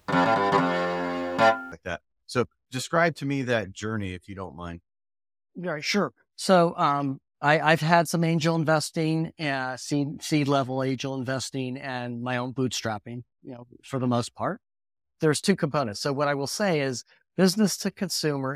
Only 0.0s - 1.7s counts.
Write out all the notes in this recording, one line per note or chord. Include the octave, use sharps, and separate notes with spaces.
G2
F2
A2
G2
G2
F2
A2